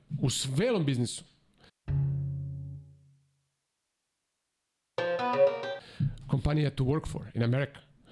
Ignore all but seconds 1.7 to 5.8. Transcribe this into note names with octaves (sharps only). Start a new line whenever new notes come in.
F2 C#3
F3
B3
C#3
A#3
G4